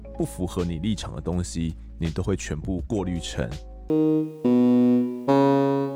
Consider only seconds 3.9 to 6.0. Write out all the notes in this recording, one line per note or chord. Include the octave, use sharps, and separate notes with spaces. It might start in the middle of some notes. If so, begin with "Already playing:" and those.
Already playing: D#3
B2
C#3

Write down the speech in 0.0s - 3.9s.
不符合你立场的东西，你都会全部过滤成。